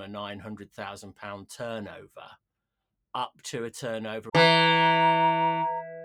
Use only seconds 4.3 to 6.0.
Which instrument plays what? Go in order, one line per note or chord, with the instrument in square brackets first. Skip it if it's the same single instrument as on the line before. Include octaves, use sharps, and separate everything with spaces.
[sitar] E3 [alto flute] A#5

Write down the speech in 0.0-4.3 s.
a nine hundred thousand pound turnover up to a turnover